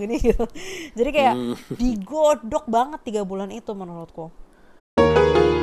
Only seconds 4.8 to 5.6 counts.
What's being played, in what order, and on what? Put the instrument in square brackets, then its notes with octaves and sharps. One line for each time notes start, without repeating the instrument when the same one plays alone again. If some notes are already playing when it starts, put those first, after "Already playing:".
[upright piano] D#2 D#3 A#3 [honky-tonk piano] A#4 C#5
[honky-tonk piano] G#4 B4
F4 G#4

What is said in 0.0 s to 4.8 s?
ini gitu. Jadi kayak digodok banget tiga bulan itu menurutku.